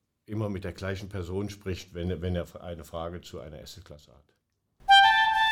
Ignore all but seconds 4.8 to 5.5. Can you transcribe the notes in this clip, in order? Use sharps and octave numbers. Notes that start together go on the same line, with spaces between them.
G5
A5
A5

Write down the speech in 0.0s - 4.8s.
immer mit der gleichen Person spricht, wenn, wenn er eine Frage zu einer Assetklasse hat.